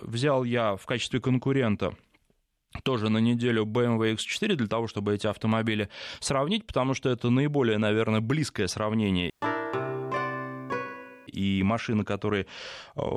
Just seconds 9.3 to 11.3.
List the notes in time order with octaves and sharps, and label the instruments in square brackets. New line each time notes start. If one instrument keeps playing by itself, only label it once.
[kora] D4 E4 A#4
C3
C5 D5 F#5
B4 C#5